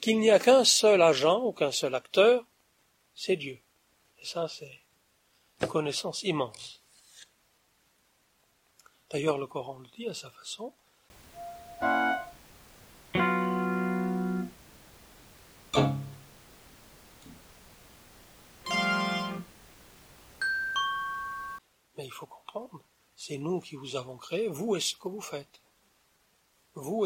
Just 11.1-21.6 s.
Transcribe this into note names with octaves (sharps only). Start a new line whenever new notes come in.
F5
A#3 C#4 E4 D5 E5 F#5 C6
F#3 B3 F4
G#2 C#3 C#5 D6
F3 G3 A3 F5 C6
G6
C#6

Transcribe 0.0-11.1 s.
qu'il n'y a qu'un seul agent ou qu'un seul acteur, c'est Dieu. Et ça, c'est connaissance immense. D'ailleurs, le Coran le dit à sa façon,